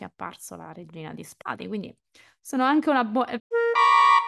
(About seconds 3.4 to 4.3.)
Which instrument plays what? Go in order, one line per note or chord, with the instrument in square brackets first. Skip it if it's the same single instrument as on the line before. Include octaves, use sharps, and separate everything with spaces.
[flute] A#4
[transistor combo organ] A#5 B5 D6 [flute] C#6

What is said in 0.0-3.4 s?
apparso la regina di spade, quindi sono anche una buona...